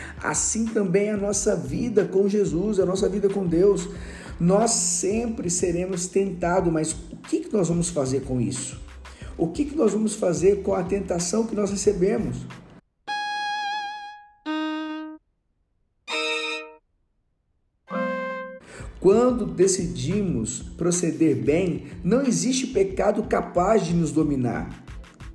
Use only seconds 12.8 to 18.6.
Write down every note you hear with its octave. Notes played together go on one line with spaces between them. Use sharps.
G#5
D#4
D#4 A#4 D#6 E6
F#3 G#3 B3 C5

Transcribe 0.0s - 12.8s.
Assim também é a nossa vida com Jesus, a nossa vida com Deus. Nós sempre seremos tentados, mas o que, que nós vamos fazer com isso? O que, que nós vamos fazer com a tentação que nós recebemos?